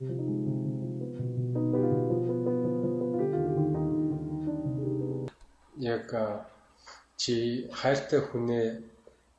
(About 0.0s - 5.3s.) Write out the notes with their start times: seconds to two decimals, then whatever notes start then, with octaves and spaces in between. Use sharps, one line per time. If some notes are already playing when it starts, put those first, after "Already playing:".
Already playing: C3 G4
0.09 F3
0.19 D#4
0.28 G#3
0.46 C3
0.65 C3
0.82 F3
1.01 B3
1.19 B2
1.37 B2
1.55 B3 D#4
1.73 B3 G4
1.83 F4
1.91 B2
2.10 F3
2.29 B3
2.46 B3
2.65 F3
2.83 F3
3.01 B3
3.14 F4
3.19 D3 G4
3.33 D#2 F4
3.47 G4
3.56 D#2
3.61 F4
3.74 D#2 D#4
3.92 D#2
4.11 D#2
4.29 D#3
4.47 D4
4.65 C3
4.78 G#4
4.83 D#3 G4
5.01 B3
5.10 G#4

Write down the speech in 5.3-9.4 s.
яг чи хайртай хүнээ